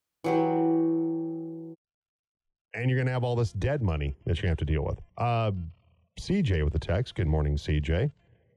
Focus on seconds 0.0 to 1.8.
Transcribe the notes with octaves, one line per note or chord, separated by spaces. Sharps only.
E3 F#3 G4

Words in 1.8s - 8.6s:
and you're going to have all this dead money that you have to deal with. Uh, CJ with the text. Good morning, CJ.